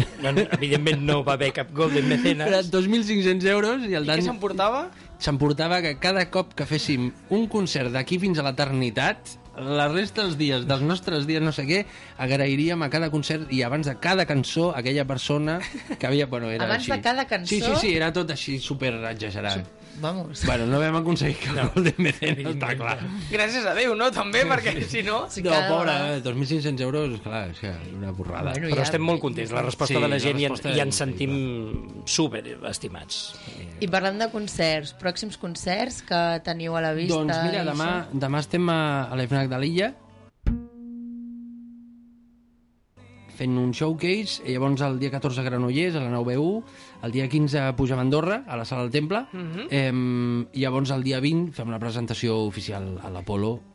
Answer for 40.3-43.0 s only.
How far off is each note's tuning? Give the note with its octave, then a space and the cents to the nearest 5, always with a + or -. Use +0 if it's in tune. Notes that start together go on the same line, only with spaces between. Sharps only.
A#3 +35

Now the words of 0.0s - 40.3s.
No, no, evidentment no va haver cap Golden Era Mecenas. 2.500 euros i el I què Dan s'emportava? s'emportava que cada cop que féssim un concert d'aquí fins a l'eternitat la resta dels dies, dels nostres dies, no sé què, agrairíem a cada concert i abans de cada cançó aquella persona que havia... Bueno, era Abans així. de cada cançó? Sí, sí, sí, era tot així super exagerat. Vamos. Bueno, no vam aconseguir que no. el DMC, no està clar. Gràcies a Déu, no? També, perquè si no... Sí, No, cada pobre, vegada. eh, 2.500 euros, clar, és que una borrada. Bueno, Però ja- estem molt contents, la resposta Sí, de la la gent i, en, i ens sentim super estimats. I parlant de concerts, pròxims concerts que teniu a la vista... Doncs mira, demà, demà estem a, a l'EFNAC de l'Illa